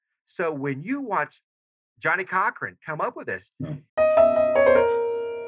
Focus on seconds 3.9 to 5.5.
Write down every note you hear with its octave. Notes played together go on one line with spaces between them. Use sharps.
D#5
E5
D#5
C#5
C5
A#4